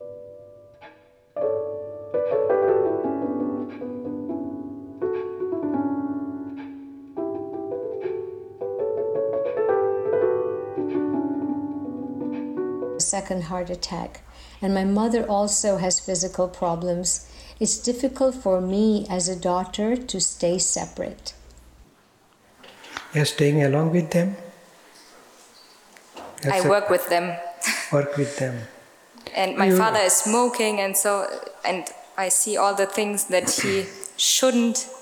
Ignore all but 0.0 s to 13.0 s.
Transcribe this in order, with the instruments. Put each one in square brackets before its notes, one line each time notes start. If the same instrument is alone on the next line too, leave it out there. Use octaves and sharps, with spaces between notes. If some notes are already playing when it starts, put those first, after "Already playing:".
Already playing: [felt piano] B4 D5
D5
A4 C#5
B4 D5
A4 C#5
G4 B4
G4
F#4 A4
E4 G4
C#4 E4
B3 D4
B3 D4
C#4
B3
B3 D4
C#4 E4
F#4 A4
F#4
E4
D4
C#4
E4 G4
E4 G4
E4 G4
B4
A4
G4
F#4 A4
G4 B4
A4 C#5
A4 C#5
A4 C#5
C#5
B4
A4
G4 B4
A4
B4
F#4 A4
D4 F#4
D4 F#4
C#4 E4
D4
C#4
B3
B3
C#4
B3 D4
D4 F#4
B4